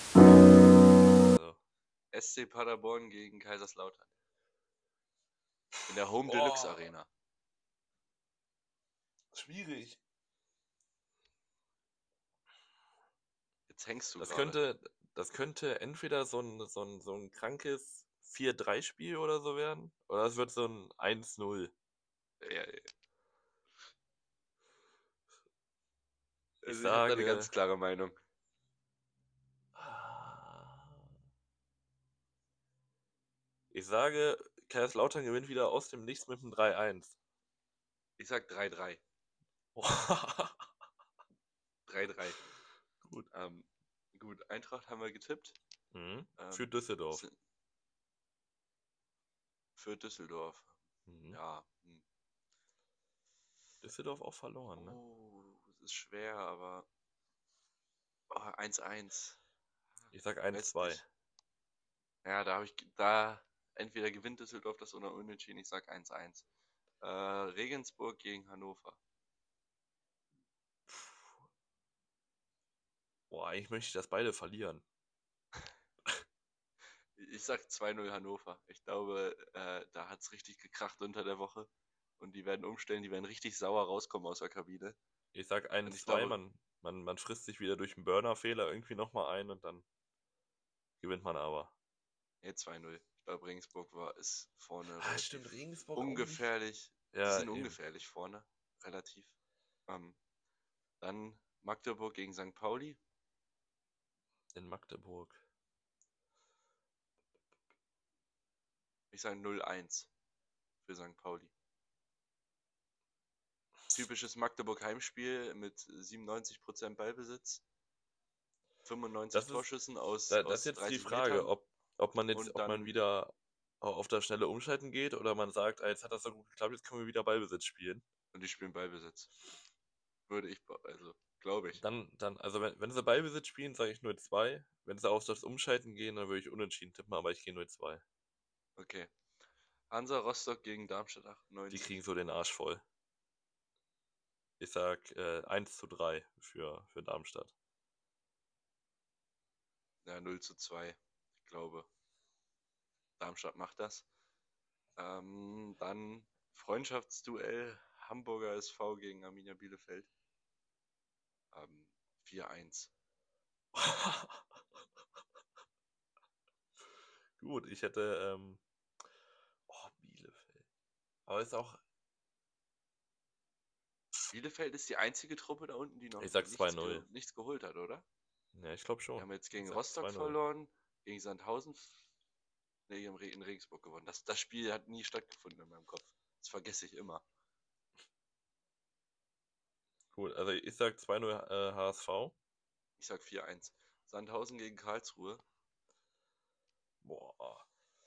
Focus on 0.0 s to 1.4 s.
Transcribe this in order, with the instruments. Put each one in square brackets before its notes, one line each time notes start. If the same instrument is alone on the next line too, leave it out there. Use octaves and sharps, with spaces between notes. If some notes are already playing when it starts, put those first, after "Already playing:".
[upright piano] F#2 F#3 B3 D#4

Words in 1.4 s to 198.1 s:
Also. SC Paderborn gegen Kaiserslautern. In der Home Oh. Deluxe Arena. Schwierig. Jetzt hängst du Das gerade. könnte, das könnte entweder so ein, so ein, so ein krankes 4-3-Spiel oder so werden, oder es wird so ein 1-0. Ja, ja. Also Ich ich habe eine ganz klare Meinung. Ich sage, Kaiserslautern gewinnt wieder aus dem Nichts mit einem 3-1. Ich sag 3-3. 3-3. Gut. Ähm, gut, Eintracht haben wir getippt. Mhm. Ähm, Für Düsseldorf. Für Düsseldorf. Mhm. Ja. hm. Düsseldorf auch verloren, ne? Oh, es ist schwer, aber. Oh, 1-1. Ich sag Weiß 1-2. nicht. Ja, da habe ich. Da. Entweder gewinnt Düsseldorf das oder unentschieden. Ich sag 1-1. Äh, Regensburg gegen Hannover. Boah, eigentlich möchte ich, dass beide verlieren. Ich sag 2-0 Hannover. Ich glaube, äh, da hat's richtig gekracht unter der Woche. Und die werden umstellen, die werden richtig sauer rauskommen aus der Kabine. Ich sag ich 1-2, glaube- man, man, man frisst sich wieder durch einen Burner-Fehler irgendwie nochmal ein und dann gewinnt man aber. Nee, 2-0. Ich glaube, Regensburg war, ist vorne Ah, stimmt, Regensburg ungefährlich. Ja, die sind eben. ungefährlich vorne, relativ. Ähm, dann Magdeburg gegen St. Pauli. In Magdeburg. Ich sage 0-1 für St. Pauli. Typisches Magdeburg Heimspiel mit 97% Ballbesitz. 95 Das ist- Torschüssen aus, Da, aus das ist jetzt die 30 Frage, Metern. ob, ob man jetzt, ob man wieder auf das schnelle Umschalten geht oder man sagt, ah, jetzt hat das so gut geklappt, jetzt können wir wieder Ballbesitz spielen. Und die spielen Ballbesitz. Würde ich, also, glaube ich. Dann, dann, also wenn, wenn sie Ballbesitz spielen, sage ich 0-2. Wenn sie auf das Umschalten gehen, dann würde ich unentschieden tippen, aber ich gehe 0-2. Okay. Hansa Rostock gegen Darmstadt Die 98. kriegen so den Arsch voll. Ich sag äh, 1 zu 3 für, für Darmstadt. Ja, 0 zu 2, ich glaube. Darmstadt macht das. Ähm, dann Freundschaftsduell Hamburger SV gegen Arminia Bielefeld. Ähm, 4-1. Gut, ich hätte. Ähm... Oh, Bielefeld. Aber ist auch. Bielefeld ist die einzige Truppe da unten, die noch nichts, 2-0. ge nichts geholt hat, oder? Ja, ich glaube Wir schon. haben jetzt gegen Rostock 2-0. verloren, gegen Sandhausen. Nee, in Regensburg gewonnen. Das, das Spiel hat nie stattgefunden in meinem Kopf. Das vergesse ich immer. Gut, also ich sag 2-0 äh, HSV. Ich sag 4-1. Sandhausen gegen Karlsruhe. Boah.